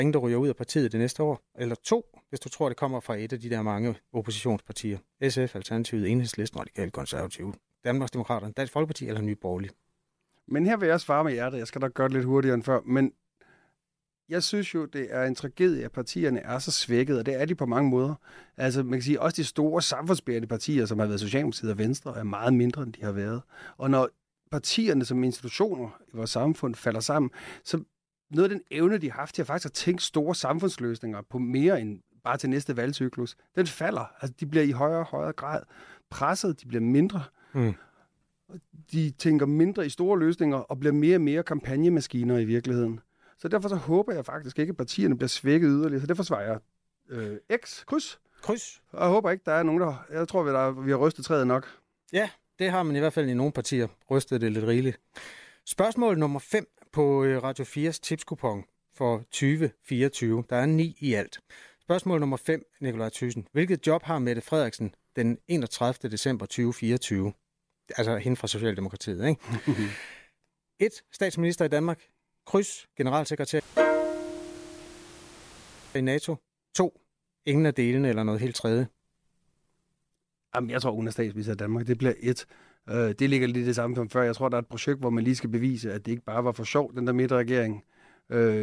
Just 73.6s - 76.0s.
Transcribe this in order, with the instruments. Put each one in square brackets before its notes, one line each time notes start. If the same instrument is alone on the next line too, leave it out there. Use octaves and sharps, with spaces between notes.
[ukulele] D#4 F4 A#4 D#5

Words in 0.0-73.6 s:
er ingen, der ryger ud af partiet det næste år. Eller to, hvis du tror, det kommer fra et af de der mange oppositionspartier. SF, Alternativet, Enhedslisten, Radikale Konservative, Danmarksdemokraterne, Dansk Folkeparti eller Nye Borgerlige. Men her vil jeg svare med hjertet. Jeg skal nok gøre det lidt hurtigere end før. Men jeg synes jo, det er en tragedie, at partierne er så svækket, og det er de på mange måder. Altså, man kan sige, også de store samfundsbærende partier, som har været Socialdemokratiet og Venstre, er meget mindre, end de har været. Og når partierne som institutioner i vores samfund falder sammen, så noget af den evne, de har haft til at faktisk at tænke store samfundsløsninger på mere end bare til næste valgcyklus, den falder. Altså, de bliver i højere og højere grad presset, de bliver mindre. Mm de tænker mindre i store løsninger og bliver mere og mere kampagnemaskiner i virkeligheden. Så derfor så håber jeg faktisk ikke, at partierne bliver svækket yderligere. Så derfor svarer jeg øh, X, kryds. Kryds. Og jeg håber ikke, der er nogen, der... Jeg tror, vi, der, vi har rystet træet nok. Ja, det har man i hvert fald i nogle partier rystet det lidt rigeligt. Spørgsmål nummer 5 på øh, Radio 4's tipskupon for 2024. Der er ni i alt. Spørgsmål nummer 5, Nikolaj Thyssen. Hvilket job har Mette Frederiksen den 31. december 2024? Altså hende fra Socialdemokratiet, ikke? Et, statsminister i Danmark. Kryds, generalsekretær